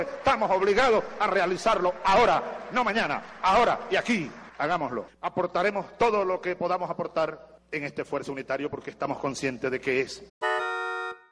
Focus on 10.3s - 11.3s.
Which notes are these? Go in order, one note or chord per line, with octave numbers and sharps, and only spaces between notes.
F#4 A4 D#5 B5
F#4 A#4 D#6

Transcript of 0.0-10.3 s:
estamos obligados a realizarlo ahora, no mañana, ahora y aquí. Hagámoslo. Aportaremos todo lo que podamos aportar en este esfuerzo unitario porque estamos conscientes de que es